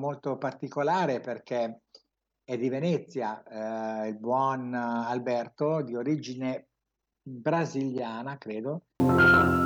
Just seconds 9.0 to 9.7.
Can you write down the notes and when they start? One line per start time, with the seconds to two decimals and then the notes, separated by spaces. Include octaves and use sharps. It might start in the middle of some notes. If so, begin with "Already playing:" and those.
Already playing: F2 C3 F3
9.09 E6
9.18 F6
9.34 E6